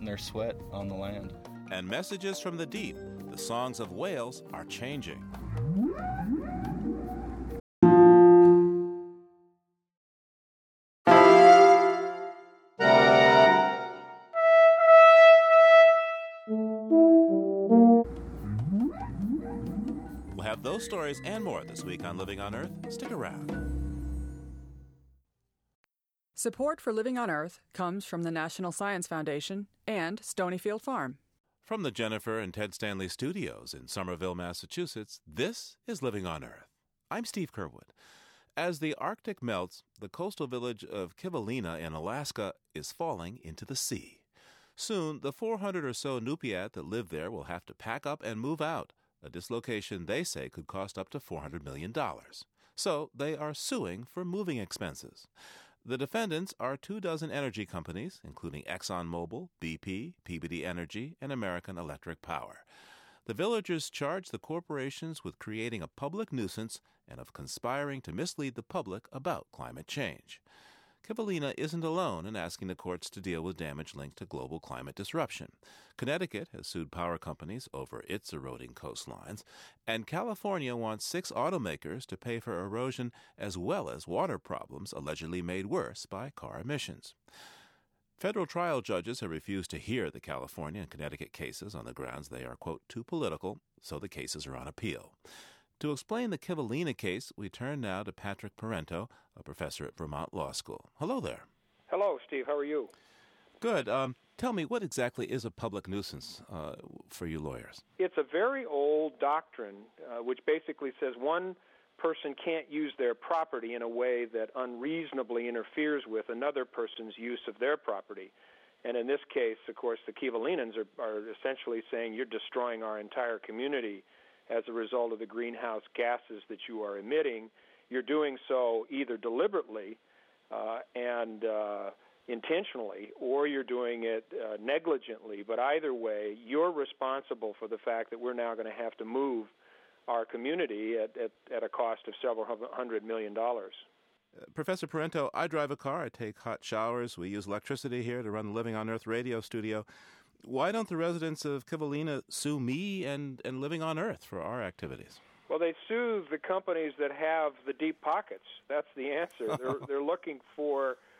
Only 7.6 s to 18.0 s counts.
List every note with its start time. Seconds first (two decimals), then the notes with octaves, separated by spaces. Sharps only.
7.82 F3
11.07 F3 E4 G4 F5
12.80 D2 C3 G3 A#4 F#5 A#5
14.36 E5
14.80 E5
15.50 E5
16.49 A3
16.91 E4
17.30 G3
17.69 A#3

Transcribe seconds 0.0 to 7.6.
their sweat on the land. And messages from the deep, the songs of whales are changing.